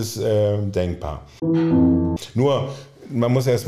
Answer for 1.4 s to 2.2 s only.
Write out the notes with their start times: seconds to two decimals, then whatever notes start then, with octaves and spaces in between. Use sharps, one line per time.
1.42 E3
1.70 F2